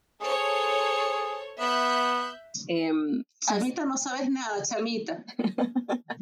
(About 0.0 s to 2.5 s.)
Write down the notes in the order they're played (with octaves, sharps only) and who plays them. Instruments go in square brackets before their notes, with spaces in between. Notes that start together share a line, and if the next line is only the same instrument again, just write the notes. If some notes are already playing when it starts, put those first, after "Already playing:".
[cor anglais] G#4 [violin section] A4 C5 C#5
[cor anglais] B3 [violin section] E5 F#6 G6